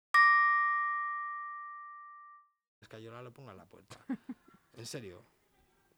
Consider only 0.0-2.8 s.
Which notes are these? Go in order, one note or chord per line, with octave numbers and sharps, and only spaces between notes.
D6 A#6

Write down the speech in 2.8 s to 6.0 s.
escayola y lo ponga en la puerta. en serio,